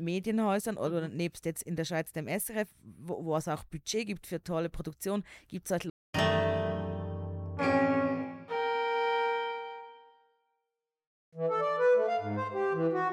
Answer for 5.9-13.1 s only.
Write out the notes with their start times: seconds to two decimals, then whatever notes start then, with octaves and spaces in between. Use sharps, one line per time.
6.14 F#2 D#3 E3 F#3 G3 A3 D#5
7.59 A1 F2 C#4 G4
8.48 A#4 G5
11.35 E3
11.49 A4
11.61 D5
11.79 B4
11.96 A3
12.08 F5
12.20 G#2
12.37 C5
12.54 G4
12.73 E3
12.93 F#4